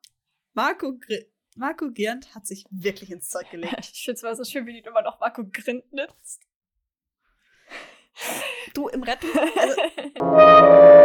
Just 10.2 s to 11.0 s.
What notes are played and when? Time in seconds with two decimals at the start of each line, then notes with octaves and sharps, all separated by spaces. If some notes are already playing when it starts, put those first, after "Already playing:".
Already playing: F2 C#3 E3
10.34 D#5
10.62 D5